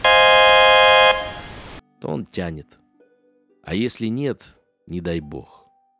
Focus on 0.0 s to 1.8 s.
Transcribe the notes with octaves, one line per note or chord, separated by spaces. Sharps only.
C5 D#5 F5 G#5 C6 G#6